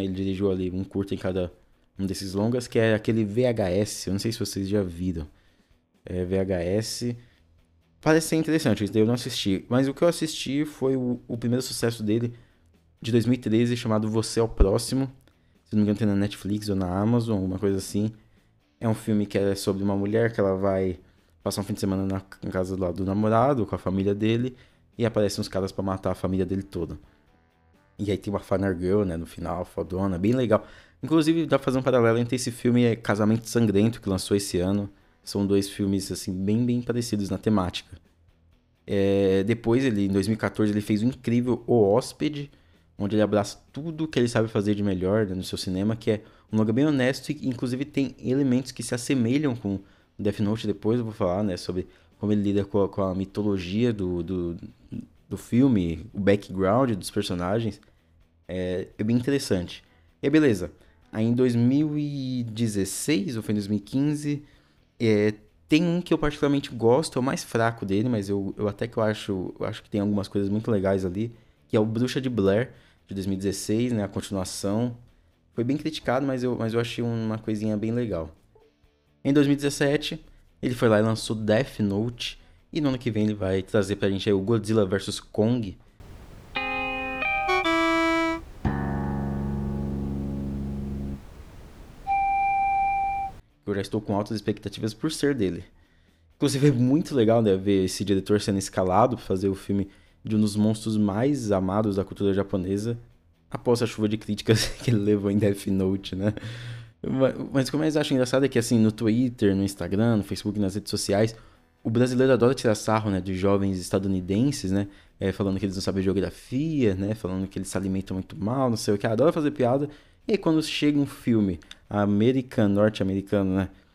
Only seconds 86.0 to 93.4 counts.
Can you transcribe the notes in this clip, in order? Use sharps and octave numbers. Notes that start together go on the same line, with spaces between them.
C4 G#4
D#5 G5
F#4
E4 D6
C#2 F#2
G5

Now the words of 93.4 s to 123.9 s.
que eu já estou com altas expectativas por ser dele. Inclusive é muito legal né, ver esse diretor sendo escalado para fazer o filme de um dos monstros mais amados da cultura japonesa, após a chuva de críticas que ele levou em Death Note, né? Mas o que eu mais acho engraçado é que, assim, no Twitter, no Instagram, no Facebook, nas redes sociais, o brasileiro adora tirar sarro, né, de jovens estadunidenses, né, é, falando que eles não sabem geografia, né, falando que eles se alimentam muito mal, não sei o que, adora fazer piada. E aí, quando chega um filme americano, norte-americano, né,